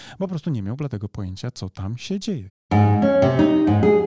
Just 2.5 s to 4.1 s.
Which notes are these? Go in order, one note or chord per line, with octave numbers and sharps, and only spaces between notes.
G#2
C#4
C3
D#4
G#2
G#4